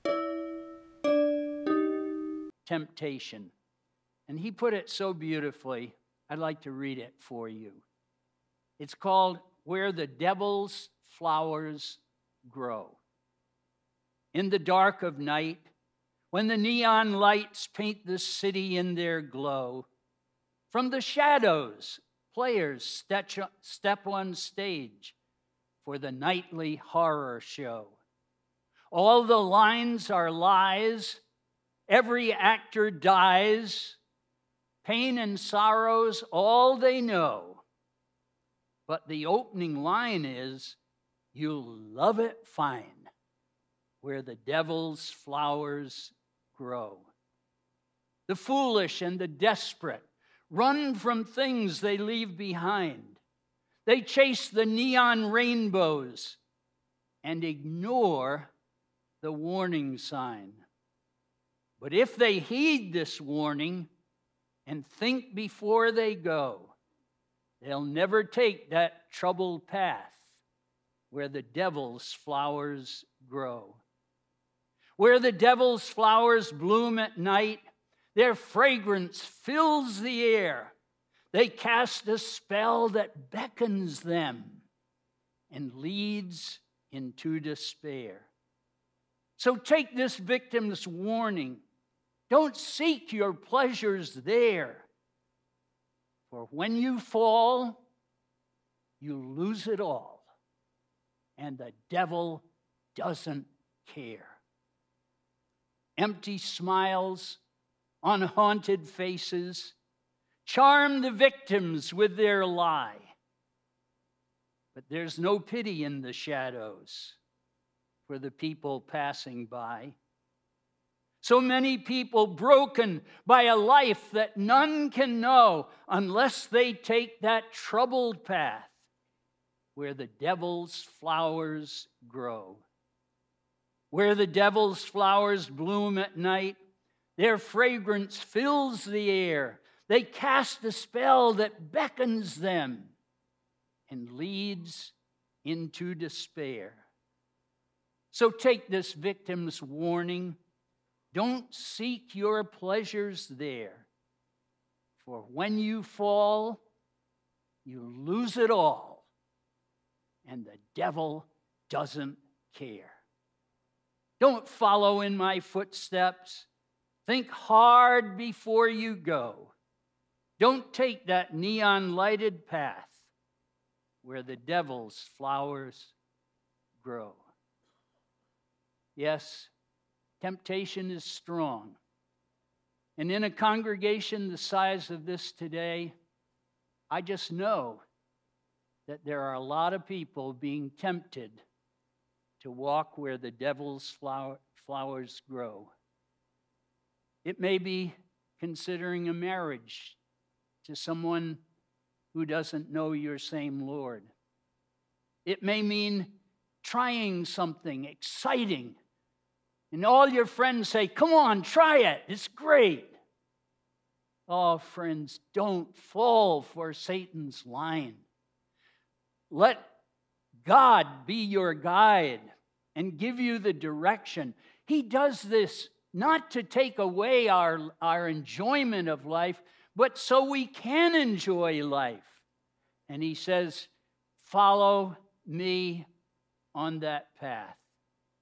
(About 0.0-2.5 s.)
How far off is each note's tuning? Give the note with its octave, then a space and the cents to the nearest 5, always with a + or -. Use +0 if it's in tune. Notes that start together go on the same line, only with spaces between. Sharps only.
E4 -5 D5 -40
D4 +0 D5 +0
D#4 +0 G4 -15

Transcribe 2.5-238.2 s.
temptation. And he put it so beautifully, I'd like to read it for you. It's called Where the Devil's Flowers Grow. In the dark of night, when the neon lights paint the city in their glow, from the shadows, players step on stage for the nightly horror show. All the lines are lies. Every actor dies. Pain and sorrows, all they know. But the opening line is, You'll love it fine, where the devil's flowers grow. The foolish and the desperate run from things they leave behind. They chase the neon rainbows and ignore the warning sign. But if they heed this warning and think before they go, they'll never take that troubled path where the devil's flowers grow. Where the devil's flowers bloom at night, their fragrance fills the air. They cast a spell that beckons them and leads into despair. So take this victim's warning. Don't seek your pleasures there. For when you fall, you lose it all. And the devil doesn't care. Empty smiles on haunted faces charm the victims with their lie. But there's no pity in the shadows for the people passing by. So many people broken by a life that none can know unless they take that troubled path where the devil's flowers grow. Where the devil's flowers bloom at night, their fragrance fills the air. They cast a spell that beckons them and leads into despair. So take this victim's warning. Don't seek your pleasures there. For when you fall, you lose it all. And the devil doesn't care. Don't follow in my footsteps. Think hard before you go. Don't take that neon lighted path where the devil's flowers grow. Yes, temptation is strong. And in a congregation the size of this today, I just know that there are a lot of people being tempted to walk where the devil's flower, flowers grow. It may be considering a marriage to someone who doesn't know your same Lord. It may mean trying something exciting and all your friends say, Come on, try it, it's great. Oh, friends, don't fall for Satan's line. Let God be your guide and give you the direction. He does this not to take away our, our enjoyment of life, but so we can enjoy life. And he says, Follow me on that path.